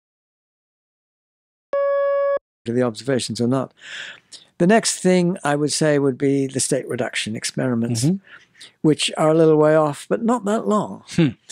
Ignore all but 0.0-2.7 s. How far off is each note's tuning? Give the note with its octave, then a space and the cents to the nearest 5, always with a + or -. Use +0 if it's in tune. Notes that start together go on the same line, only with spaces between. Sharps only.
C#5 +20